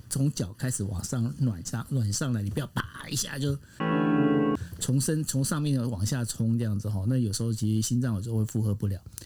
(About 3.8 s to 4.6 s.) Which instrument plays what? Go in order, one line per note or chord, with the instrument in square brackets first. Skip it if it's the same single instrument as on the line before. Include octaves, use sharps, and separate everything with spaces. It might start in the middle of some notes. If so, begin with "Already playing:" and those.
Already playing: [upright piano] E3 [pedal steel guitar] A3 C#4 G4 B4
[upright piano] D3
D3
C#3
C#3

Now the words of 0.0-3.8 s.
从脚开始往上暖上暖上来，你不要啪一下就